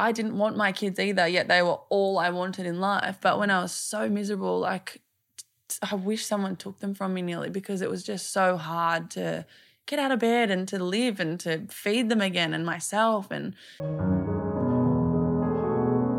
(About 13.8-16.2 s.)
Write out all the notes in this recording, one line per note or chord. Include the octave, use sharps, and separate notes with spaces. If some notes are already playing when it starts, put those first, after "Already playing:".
Already playing: D#3 C#5
F#2
G#3
B2
E2
G#3
A3 G#4
F#4
B2
G#4
C#4